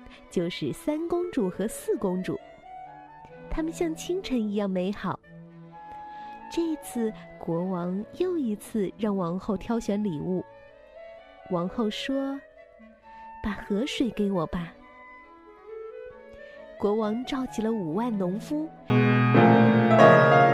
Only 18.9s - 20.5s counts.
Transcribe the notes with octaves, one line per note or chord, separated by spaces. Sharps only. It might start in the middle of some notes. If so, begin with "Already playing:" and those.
Already playing: B2 G#3
A#2 F3 A3
E5
C#3 F3 A#3 C#5 D#5
F5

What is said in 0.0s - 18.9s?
就是三公主和四公主。她们像清晨一样美好。这次，国王又一次让王后挑选礼物。王后说：“把河水给我吧。”国王召集了五万农夫，